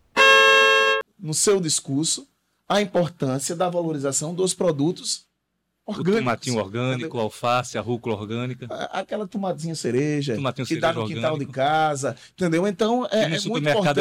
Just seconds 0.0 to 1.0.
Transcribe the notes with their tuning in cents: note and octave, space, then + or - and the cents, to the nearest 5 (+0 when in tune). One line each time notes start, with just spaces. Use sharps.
A4 +0 C#5 -45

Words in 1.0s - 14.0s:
no seu discurso a importância da valorização dos produtos O tomatinho orgânico, alface, a rúcula orgânica. Aquela tomatinha cereja tomatinho que cereja dá no orgânico. quintal de casa, entendeu? Então, é, no é muito importante.